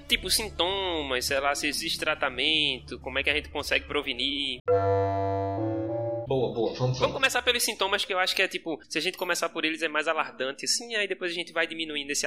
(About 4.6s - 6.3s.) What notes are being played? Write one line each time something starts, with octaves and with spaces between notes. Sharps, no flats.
G2 B4
A2
A#2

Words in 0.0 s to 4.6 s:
Tipo sintomas, sei lá, se existe tratamento, como é que a gente consegue prevenir.